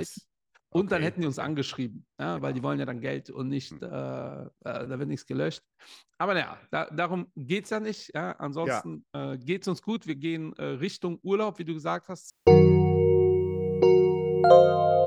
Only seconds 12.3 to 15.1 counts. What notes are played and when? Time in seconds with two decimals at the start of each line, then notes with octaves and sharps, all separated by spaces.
12.47 F#2 D#3 F#3 F#4 A#4
13.82 F#4 A#4
14.44 F5
14.50 C5 D#5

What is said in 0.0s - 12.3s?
Was? Und dann hätten die uns angeschrieben, ja, weil die wollen ja dann Geld und nicht, Hm. äh, äh, da wird nichts gelöscht. Aber naja, da, darum geht es ja nicht. Ja. Ansonsten äh, geht es uns gut. Wir gehen äh, Richtung Urlaub, wie du gesagt hast.